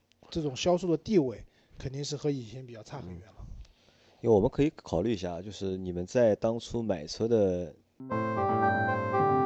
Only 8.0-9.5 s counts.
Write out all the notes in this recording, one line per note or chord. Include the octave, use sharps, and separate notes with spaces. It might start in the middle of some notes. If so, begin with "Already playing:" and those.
Already playing: C3
A2 C5
G2 G4
A2
G2 G5
A2
C5
G4
D3
C3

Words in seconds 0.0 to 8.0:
这种销售的地位，肯定是和以前比较差很远了。因为我们可以考虑一下，就是你们在当初买车的